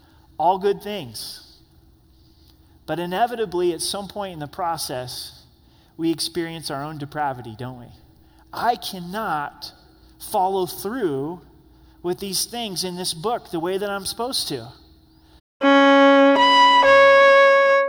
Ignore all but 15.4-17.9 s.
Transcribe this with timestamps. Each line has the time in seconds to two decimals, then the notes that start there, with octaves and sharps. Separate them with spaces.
15.63 C#4
16.38 B5
16.85 C#5